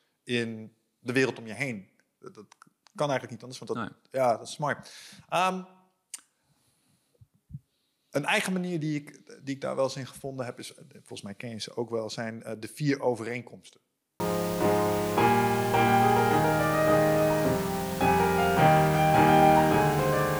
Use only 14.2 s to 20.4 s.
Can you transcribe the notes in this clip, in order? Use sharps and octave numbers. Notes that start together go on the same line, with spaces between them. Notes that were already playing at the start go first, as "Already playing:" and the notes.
Already playing: G#2 F3 G#3 A#5
G#2 F3 G#3
A#2 G3 A#3 G#5
A#2 G3 A#3 G5
G5
G#4
A#4
D#2 D#3 G#3 G#4
A#4
D5
D#5
D#2 D#3 G#3 D#5
D#5
A#5
F2 C3 G3
F2 C3 G3 G#5
A#4
F5
D#2 D#3 G3 A#3 G5
G5
D#2 D#3 G3 A#3 G#5
G5
G5
A#5
D#2 D3 G#3 G#5
C5
D5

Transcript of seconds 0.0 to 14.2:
in de wereld om je heen. Dat, kan eigenlijk niet anders, want dat, ja, dat is mooi. Um, een eigen manier die ik, die ik daar wel eens in gevonden heb, is, volgens mij ken je ze ook wel, zijn uh, de vier overeenkomsten